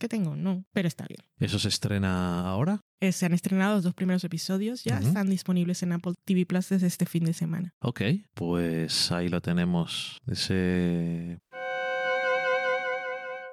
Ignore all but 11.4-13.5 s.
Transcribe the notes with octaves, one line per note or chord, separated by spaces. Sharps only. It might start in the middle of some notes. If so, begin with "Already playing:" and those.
C5 F#5